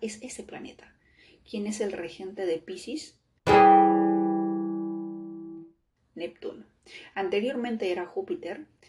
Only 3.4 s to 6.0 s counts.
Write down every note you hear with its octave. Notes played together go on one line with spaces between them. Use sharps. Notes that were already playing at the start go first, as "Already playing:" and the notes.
E3 G3 G#4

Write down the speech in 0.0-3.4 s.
es ese planeta. ¿Quién es el regente de Pisces?